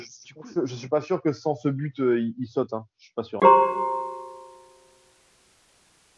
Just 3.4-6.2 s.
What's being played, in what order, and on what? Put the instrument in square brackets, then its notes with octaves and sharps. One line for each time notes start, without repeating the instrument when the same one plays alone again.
[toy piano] F#4 G4 C5 A#5 C6